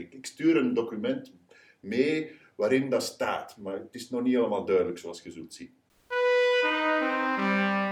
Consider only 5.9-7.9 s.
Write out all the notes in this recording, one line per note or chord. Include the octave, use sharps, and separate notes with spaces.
B4
D#4
C4
G3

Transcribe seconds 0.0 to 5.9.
Ik, ik stuur een document mee waarin dat staat, maar het is nog niet helemaal duidelijk zoals je zult zien.